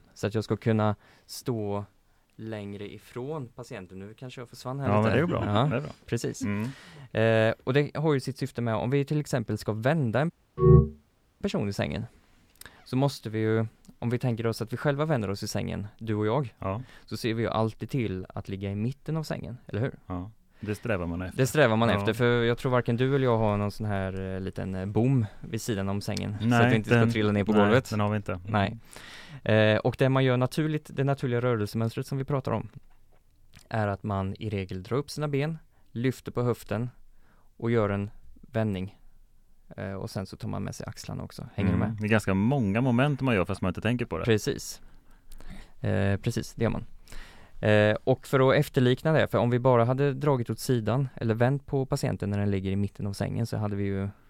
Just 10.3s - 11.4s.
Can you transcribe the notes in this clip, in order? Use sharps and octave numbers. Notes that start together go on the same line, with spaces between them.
D2 C3 D#3 F#4